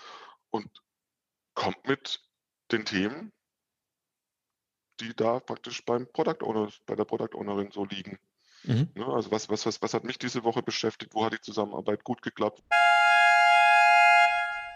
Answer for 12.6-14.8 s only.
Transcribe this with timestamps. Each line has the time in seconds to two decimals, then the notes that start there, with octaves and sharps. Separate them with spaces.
12.72 F5 G#5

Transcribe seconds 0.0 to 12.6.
und kommt mit den Themen, die da praktisch beim Product Owner, bei der Product Ownerin so liegen. Mhm. Ne, also was, was, was, was hat mich diese Woche beschäftigt? Wo hat die Zusammenarbeit gut geklappt?